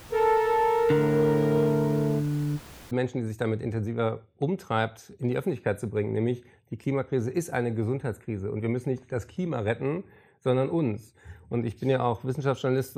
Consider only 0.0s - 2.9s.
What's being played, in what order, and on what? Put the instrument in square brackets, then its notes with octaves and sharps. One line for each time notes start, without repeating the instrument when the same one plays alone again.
[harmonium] A4 [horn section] A#4
[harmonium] A2 [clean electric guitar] D3